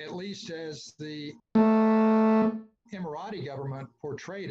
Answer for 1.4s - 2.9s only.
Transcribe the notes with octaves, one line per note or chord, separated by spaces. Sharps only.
A3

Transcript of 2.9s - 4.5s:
Emirati government portrayed